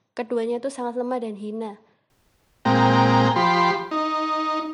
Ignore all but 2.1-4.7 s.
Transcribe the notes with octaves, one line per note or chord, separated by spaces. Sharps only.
A#2 G#3 C4 G5 A#5
F3 G4 B5 C6
D#4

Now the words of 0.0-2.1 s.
Keduanya itu sangat lemah dan hina.